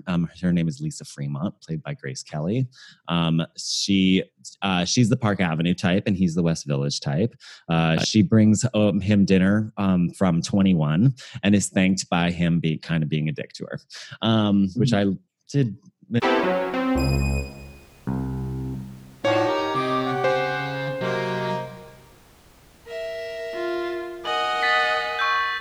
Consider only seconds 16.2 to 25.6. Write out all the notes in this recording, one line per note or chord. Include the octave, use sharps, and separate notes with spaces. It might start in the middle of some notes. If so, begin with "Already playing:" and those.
B3 C4 E4 G4 A4
F#3 C#4
C4
C#2 D#7
C2
A2 F3 D#4 F#4 C#5 D5
G4 A#4
C3 D#5 D6
F#5
C#3 C5 G#5
C3 F#3 A#3 D#5
A#4 E5
F4
A#4 D#5 F#5 G#5 F#7
A6 B6 D#7
C#6 E6 G6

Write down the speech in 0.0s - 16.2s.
Um, her name is Lisa Fremont, played by Grace Kelly. Um, she uh, she's the Park Avenue type, and he's the West Village type. Uh, she brings um, him dinner um, from 21 and is thanked by him be kind of being a dick to her, um, which I did